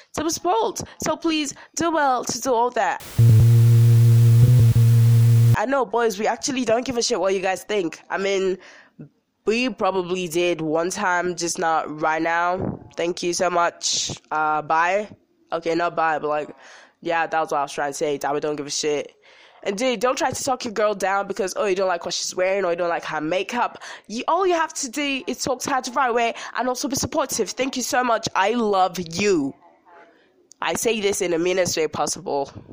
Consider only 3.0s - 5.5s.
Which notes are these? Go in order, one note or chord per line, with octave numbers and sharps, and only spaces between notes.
A#2
A2
A#2
B2
A#2
A#2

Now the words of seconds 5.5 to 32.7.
I know, boys, we actually don't give a shit what you guys think. I mean, we probably did one time, just not right now. Thank you so much. Uh, bye. Okay, not bye, but like, yeah, that was what I was trying to say. That we don't give a shit. And dude, don't try to talk your girl down because oh you don't like what she's wearing or you don't like her makeup. You all you have to do is talk to her the right way and also be supportive. Thank you so much. I love you. I say this in the meanest way possible.